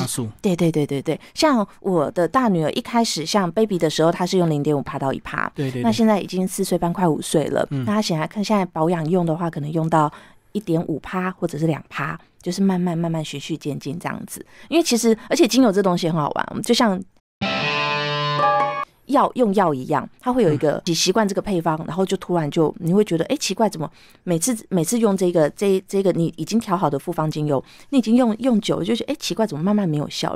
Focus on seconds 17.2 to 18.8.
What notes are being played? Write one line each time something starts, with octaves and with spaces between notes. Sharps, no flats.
G3 E5
D3
D5 G#5
C#6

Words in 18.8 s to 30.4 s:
药用药一样，它会有一个你习惯这个配方，然后就突然就你会觉得，哎，奇怪，怎么每次每次用这个这这个你已经调好的复方精油，你已经用用久了，就觉得哎奇怪，怎么慢慢没有效？